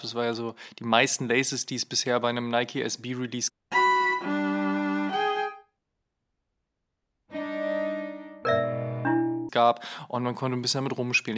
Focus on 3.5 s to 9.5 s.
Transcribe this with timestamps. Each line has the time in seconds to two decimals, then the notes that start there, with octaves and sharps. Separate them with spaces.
3.72 F#4 B5
4.21 G3 D4
5.11 G#4 G5
7.32 G3 D4 D#4
8.45 G#2 B2 A#4 D5 E5
9.05 D4 E4